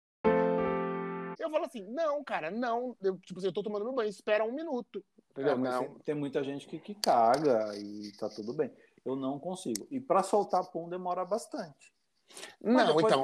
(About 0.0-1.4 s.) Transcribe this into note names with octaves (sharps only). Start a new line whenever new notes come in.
F3 A3 C4 A4
G4
A4